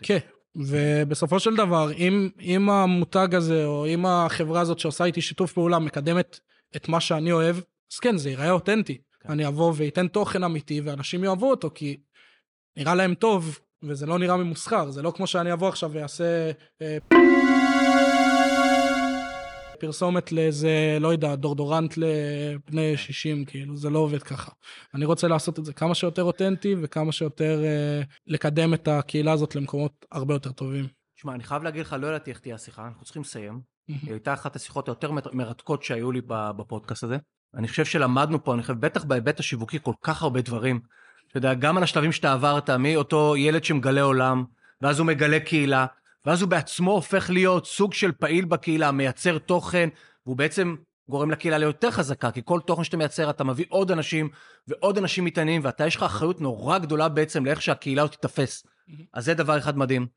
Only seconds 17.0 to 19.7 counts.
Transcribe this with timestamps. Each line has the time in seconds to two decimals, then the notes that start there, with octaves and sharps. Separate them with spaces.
17.11 C4 C#4 E4 F4 C#5 F5 F#5 B6